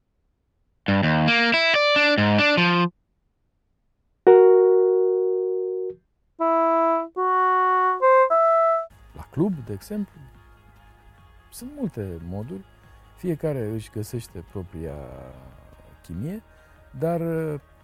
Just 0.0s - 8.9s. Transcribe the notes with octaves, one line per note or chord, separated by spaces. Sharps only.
G2
D#2
A#3
E4
D5
D4
G#2
D4
F3
F#4 A#4
E4
F#4
C5
E5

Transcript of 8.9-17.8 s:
la club, de exemplu. Sunt multe moduri, fiecare își găsește propria chimie, dar uh,